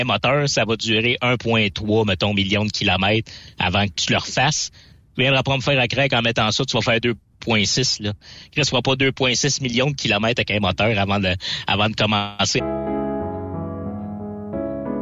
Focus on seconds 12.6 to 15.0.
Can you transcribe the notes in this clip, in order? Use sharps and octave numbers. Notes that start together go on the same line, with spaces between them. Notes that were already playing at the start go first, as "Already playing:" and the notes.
Already playing: C#2 E4 G#4
C#3 G#3 E4 G#4
F#2
E3 G#3
G#2
G#3
C#2 C#4 E4
G#3 B3 D4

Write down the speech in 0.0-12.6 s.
moteur, ça va durer 1,3, mettons, millions de kilomètres avant que tu le refasses. Tu viendras pas me faire à craque en mettant ça, tu vas faire 2,6, là. Chris, tu pas 2,6 millions de kilomètres avec un moteur avant de, avant de commencer